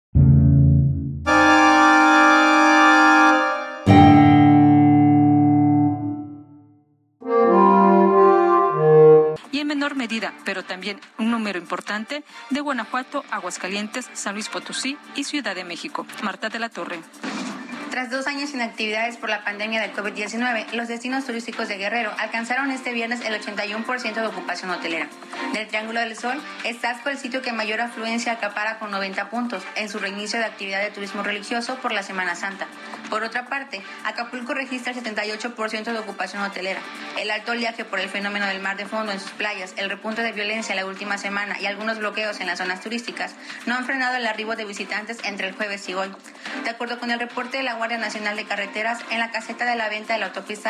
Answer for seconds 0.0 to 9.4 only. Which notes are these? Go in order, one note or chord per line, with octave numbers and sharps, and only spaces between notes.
E2 C#3 A3
C4 D#4 D5 G#5 D6 F6
A2 D3 D#5 G5
A#3 C4
G3 F4
F4 G4
D#3